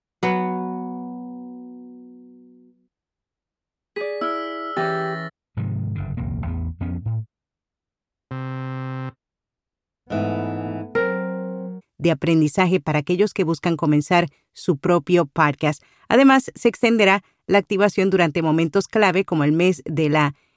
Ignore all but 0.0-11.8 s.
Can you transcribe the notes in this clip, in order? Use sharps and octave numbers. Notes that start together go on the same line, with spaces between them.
F#3 B3
G#4 D5 B6
E4 E6 F6
E3 C#4 G4 A6 A#6
G#2 C3 D#3 F3
F#1 G2 D3
D#1 C2 F2 A#3
A1 E2 B3
F2 F3 B3 C#4
A2
C3
G#2 E3 A3 B3
F#3 C4 A#4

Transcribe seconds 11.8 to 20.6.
de aprendizaje para aquellos que buscan comenzar su propio podcast. Además, se extenderá la activación durante momentos clave como el mes de la